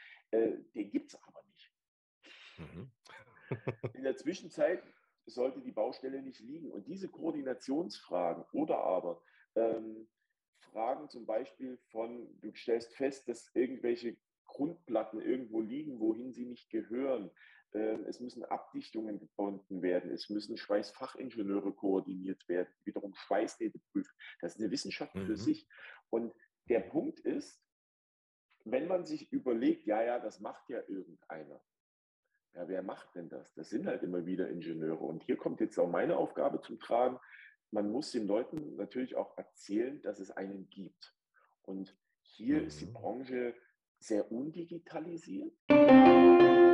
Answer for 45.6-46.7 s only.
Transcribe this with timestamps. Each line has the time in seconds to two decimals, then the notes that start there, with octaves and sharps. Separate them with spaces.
45.70 D4
45.88 C4
46.05 F4
46.40 F4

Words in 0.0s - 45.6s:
Äh, den gibt es aber nicht. Mhm. In der Zwischenzeit sollte die Baustelle nicht liegen. Und diese Koordinationsfragen oder aber ähm, Fragen zum Beispiel von, du stellst fest, dass irgendwelche Grundplatten irgendwo liegen, wohin sie nicht gehören. Ähm, es müssen Abdichtungen gebunden werden. Es müssen Schweißfachingenieure koordiniert werden, wiederum Schweißnähte prüfen. Das ist eine Wissenschaft mhm. für sich. Und der Punkt ist, wenn man sich überlegt, ja, ja, das macht ja irgendeiner. Ja, wer macht denn das? Das sind halt immer wieder Ingenieure. Und hier kommt jetzt auch meine Aufgabe zum Tragen. Man muss den Leuten natürlich auch erzählen, dass es einen gibt. Und hier mhm. ist die mhm. Branche sehr undigitalisiert.